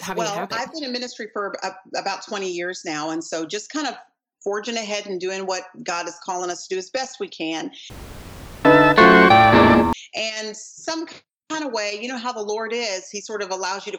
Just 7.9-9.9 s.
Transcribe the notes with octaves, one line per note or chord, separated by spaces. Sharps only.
D3 D#4 B4 E5 A5
F#2 A3 F4 F#4 C5 C#6
A2 D5 G5
E2 A#2 G#3 D4